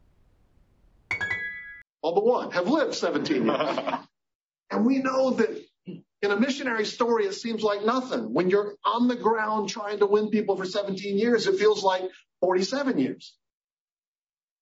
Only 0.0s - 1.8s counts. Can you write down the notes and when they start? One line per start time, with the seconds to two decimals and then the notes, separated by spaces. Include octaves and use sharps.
1.11 C#7
1.21 G#6
1.30 B6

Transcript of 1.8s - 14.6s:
all but one, have lived 17 years. and we know that in a missionary story, it seems like nothing. When you're on the ground trying to win people for 17 years, it feels like 47 years.